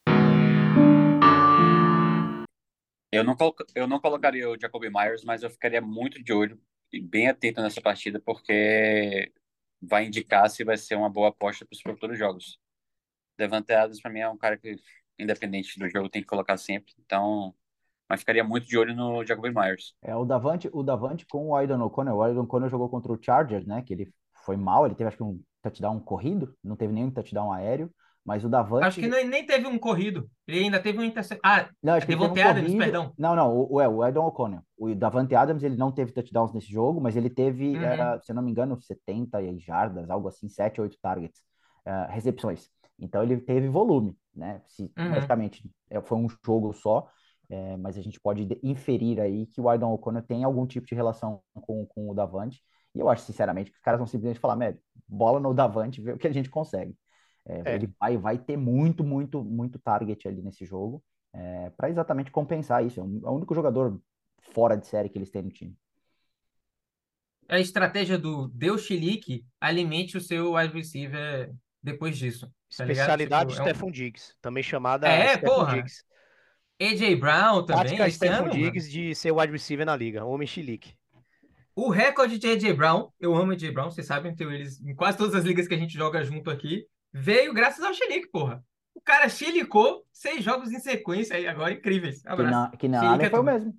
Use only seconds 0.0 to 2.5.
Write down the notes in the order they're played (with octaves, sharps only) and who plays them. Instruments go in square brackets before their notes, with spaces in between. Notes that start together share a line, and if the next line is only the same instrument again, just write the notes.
[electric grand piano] F#2 B2 [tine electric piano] D#3 G#3
[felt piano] D4
[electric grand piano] F#2 D3 [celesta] D6
[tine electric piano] E3 A3 F4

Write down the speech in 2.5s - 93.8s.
Eu não, colo- eu não colocaria o Jacoby Myers, mas eu ficaria muito de olho e bem atento nessa partida, porque vai indicar se vai ser uma boa aposta para os futuros jogos. Devante Adams, para mim, é um cara que, independente do jogo, tem que colocar sempre. Então, mas ficaria muito de olho no Jacoby Myers. É, o Davante, o Davante com o Aidan O'Connell. O Aidan O'Connell jogou contra o Chargers, né? Que ele foi mal, ele teve acho que um touchdown corrido, não teve nenhum touchdown aéreo, mas o Davante. Acho que nem, nem teve um corrido. Ele ainda teve um interceptação. Ah, Não, acho que teve um Adams, corrido. perdão. Não, não, o, é, o Aidan O'Connell. O Davante Adams, ele não teve touchdowns nesse jogo, mas ele teve, Uhum. era, se eu não me engano, 70 jardas, algo assim, 7, 8 targets, eh, recepções. Então ele teve volume, né? Se, Uhum. Logicamente, é, foi um jogo só, eh, mas a gente pode de- inferir aí que o Aidan O'Connell tem algum tipo de relação com, com o Davante. E eu acho, sinceramente, que os caras vão simplesmente falar, médio, bola no Davante, vê o que a gente consegue. Eh, É. Ele vai, vai ter muito, muito, muito target ali nesse jogo para exatamente compensar isso. É um- é o único jogador fora de série que eles têm no time. A estratégia do deu chilique, alimente o seu wide receiver depois disso. Tá? Especialidade Tipo, é um- Stephon Diggs, também chamada É, Stephon porra. Diggs. AJ Brown também. Tática esse Stephon ano, mano. Diggs de ser wide receiver na liga, homem chilique. O recorde de AJ Brown, eu amo AJ Brown, vocês sabem, tenho eles em quase todas as ligas que a gente joga junto aqui, veio graças ao chilique, porra. O cara chilicou seis jogos em sequência aí agora, incríveis. Abraço. Keenan Keenan Chilica Allen foi o mesmo.